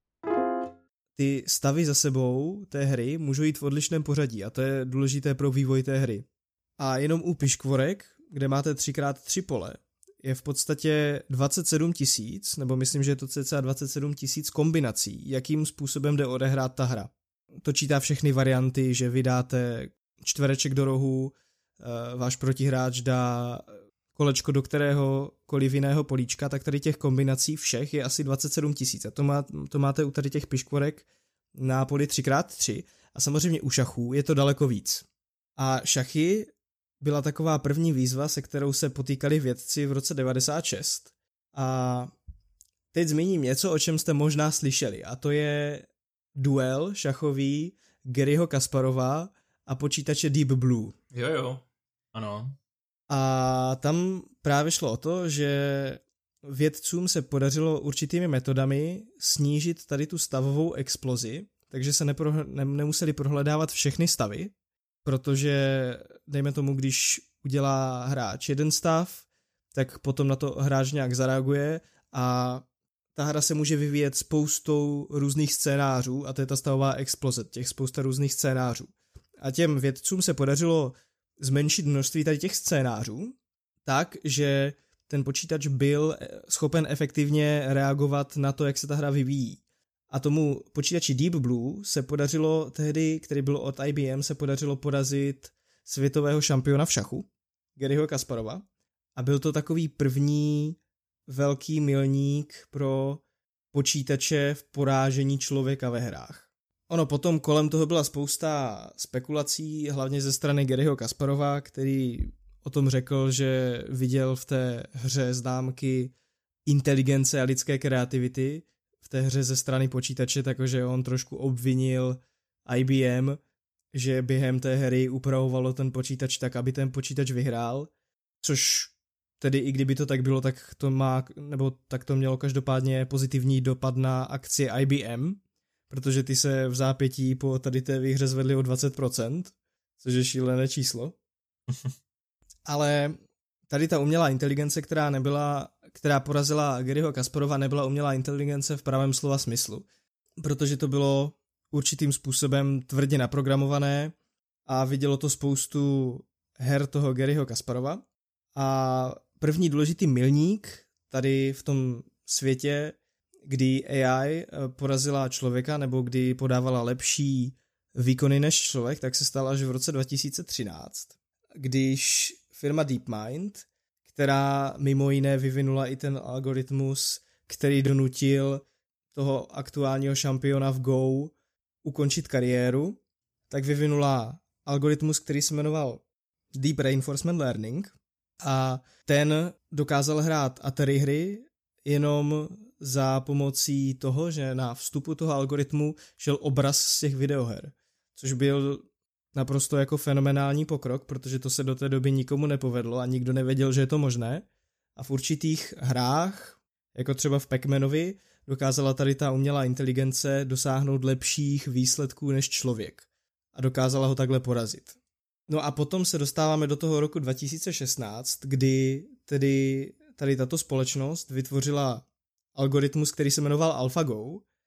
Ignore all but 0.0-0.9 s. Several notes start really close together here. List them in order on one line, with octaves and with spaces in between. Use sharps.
E4 G#4 F4 F5 C4